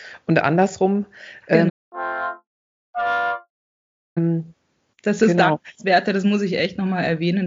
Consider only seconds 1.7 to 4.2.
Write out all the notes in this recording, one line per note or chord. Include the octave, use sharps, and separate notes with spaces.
A3 C4 F4
F4 B4 D5 F5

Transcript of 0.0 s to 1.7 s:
und andersrum. Genau.